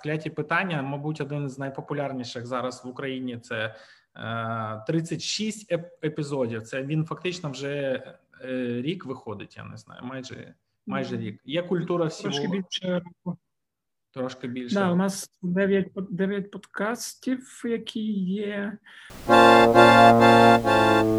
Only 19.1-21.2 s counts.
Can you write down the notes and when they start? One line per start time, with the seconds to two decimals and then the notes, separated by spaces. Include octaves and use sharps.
19.28 A#2 C#4 F4 C5 F5 A5
19.73 A#2 C#4 F4 C5 F5 A5
20.19 C#4 F4 C5 F5 A5
20.64 A2 C#4 F4 C5 F5 A5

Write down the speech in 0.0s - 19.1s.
кляті питання. Мабуть, один з найпопулярніших зараз в Україні це 36 е, епізодів. Це він фактично вже е, рік виходить. Я не знаю, майже майже рік. Є культура всього. Трошки більше Трошки більше. Да, У нас 9, 9 подкастів, які є.